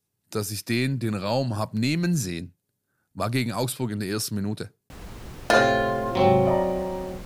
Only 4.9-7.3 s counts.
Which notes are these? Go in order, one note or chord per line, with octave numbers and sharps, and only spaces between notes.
A2 C3 F4
G#2 C3 F#3 C4
D5 D#5 A#5